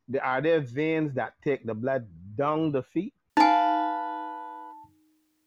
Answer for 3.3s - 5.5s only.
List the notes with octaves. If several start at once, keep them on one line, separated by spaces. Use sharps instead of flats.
D#4 B4 F5 G#5 A5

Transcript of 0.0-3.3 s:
are there veins that take the blood down the feet